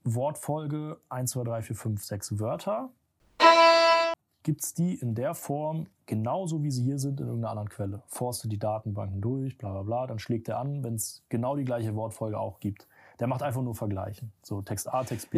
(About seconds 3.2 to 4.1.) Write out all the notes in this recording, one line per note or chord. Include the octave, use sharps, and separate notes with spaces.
E4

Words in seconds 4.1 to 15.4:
Gibt's die in der Form genauso wie sie hier sind in irgendeiner anderen Quelle? Forstet die Datenbanken durch, bla bla bla, dann schlägt er an, wenn es genau die gleiche Wortfolge auch gibt. Der macht einfach nur Vergleichen. So Text A, Text B.